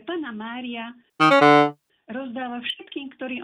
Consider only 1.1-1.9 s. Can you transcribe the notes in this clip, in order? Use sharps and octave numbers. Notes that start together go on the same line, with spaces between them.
D#3
C#4
D3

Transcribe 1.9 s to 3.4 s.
rozdáva všetkým, ktorí